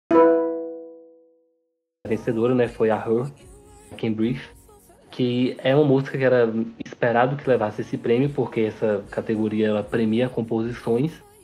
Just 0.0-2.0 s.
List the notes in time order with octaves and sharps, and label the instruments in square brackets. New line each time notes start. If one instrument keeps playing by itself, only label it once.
[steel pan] E4 B4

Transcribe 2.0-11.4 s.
vencedora, né, foi a Her, Can Breathe, que é uma música que era esperado que levasse esse prêmio, porque essa categoria ela premia composições.